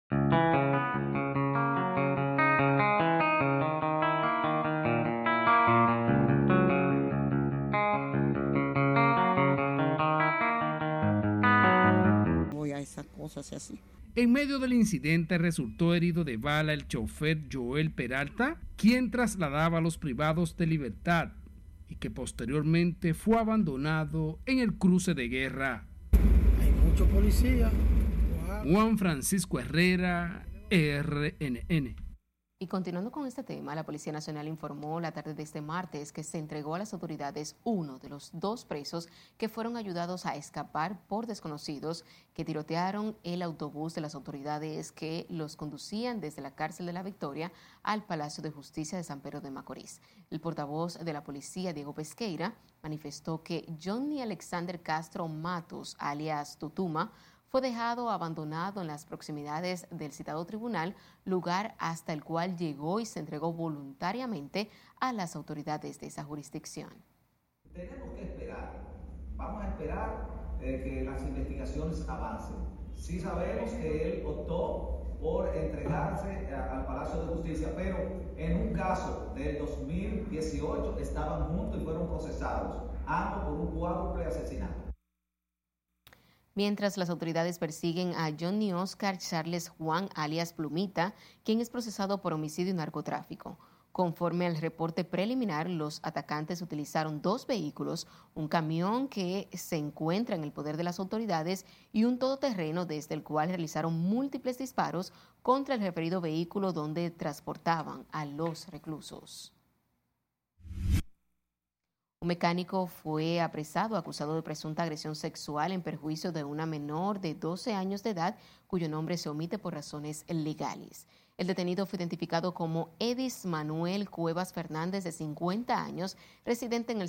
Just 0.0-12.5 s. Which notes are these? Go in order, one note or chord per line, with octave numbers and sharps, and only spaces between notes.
C#2
E3
C#3
B3
C#2
C#3
C#3
A#3
F#3
C#3
C#3
D#4
C#3
G#3
E3
D#4
C#3
D#3
D#3
E4
A#3
D#3
D#3
A#2
A#2
E4
A#3
A#2
A#2
C#2
C#2
F#3
C#3
C#2
C#2
C#2
C#2
G#3
C#3
C#2
C#2
C#3
C#3
A#3
F#3
C#3
C#3
D#3
D#3
E4
A#3
D#3
D#3
G#2
G#2
B3
F#3
G#2
G#2
E2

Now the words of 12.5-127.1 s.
voy a esas cosas y así. En medio del incidente resultó herido de bala el chofer Joel Peralta, quien trasladaba a los privados de libertad y que posteriormente fue abandonado en el cruce de guerra. Hay muchos policías. Juan Francisco Herrera, RNN. Y continuando con este tema, la Policía Nacional informó la tarde de este martes que se entregó a las autoridades uno de los dos presos que fueron ayudados a escapar por desconocidos que tirotearon el autobús de las autoridades que los conducían desde la cárcel de la Victoria al Palacio de Justicia de San Pedro de Macorís. El portavoz de la policía, Diego Pesqueira, manifestó que Johnny Alexander Castro Matos, alias Tutuma, fue dejado abandonado en las proximidades del citado tribunal, lugar hasta el cual llegó y se entregó voluntariamente a las autoridades de esa jurisdicción. Tenemos que esperar, vamos a esperar eh, que las investigaciones avancen. Sí sabemos que él optó por entregarse a- al Palacio de Justicia, pero en un caso del 2018 estaban juntos y fueron procesados, ambos por un cuádruple asesinato. Mientras las autoridades persiguen a Johnny Oscar Charles Juan, alias Plumita, quien es procesado por homicidio y narcotráfico. Conforme al reporte preliminar, los atacantes utilizaron dos vehículos, un camión que se encuentra en el poder de las autoridades y un todoterreno desde el cual realizaron múltiples disparos contra el referido vehículo donde transportaban a los reclusos. Un mecánico fue apresado acusado de presunta agresión sexual en perjuicio de una menor de 12 años de edad cuyo nombre se omite por razones legales. El detenido fue identificado como Edis Manuel Cuevas Fernández, de 50 años, residente en el